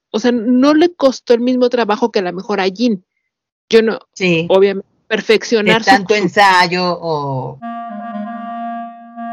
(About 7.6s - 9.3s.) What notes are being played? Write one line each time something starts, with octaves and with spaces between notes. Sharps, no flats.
A#3
G#3
A#3
G#3
A#3
A#3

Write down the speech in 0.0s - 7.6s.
O sea, no le costó el mismo trabajo que a lo mejor a Jin. Yo no, Sí. obviamente, De perfeccionar su- tanto su, ensayo o